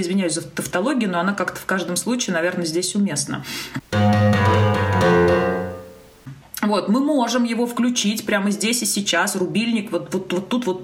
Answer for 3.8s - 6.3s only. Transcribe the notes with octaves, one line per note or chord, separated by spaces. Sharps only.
G#2
G#2
G2
A2
G#2
G2
F#2
F2
F#2